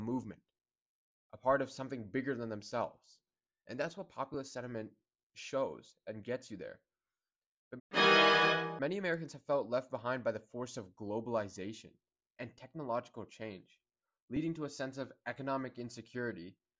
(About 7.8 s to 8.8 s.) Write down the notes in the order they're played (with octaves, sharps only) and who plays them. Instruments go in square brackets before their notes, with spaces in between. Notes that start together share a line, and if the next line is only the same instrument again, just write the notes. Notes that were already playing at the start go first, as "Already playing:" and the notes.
[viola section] D#3 E3 G3 D#5 F#5 G#5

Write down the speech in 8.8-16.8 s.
many Americans have felt left behind by the force of globalization and technological change leading to a sense of economic insecurity